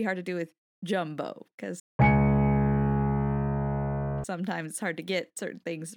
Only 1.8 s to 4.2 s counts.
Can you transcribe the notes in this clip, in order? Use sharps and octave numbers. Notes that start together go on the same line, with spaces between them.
C#2 G#5 C#7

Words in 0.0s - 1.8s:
hard to do with jumbo because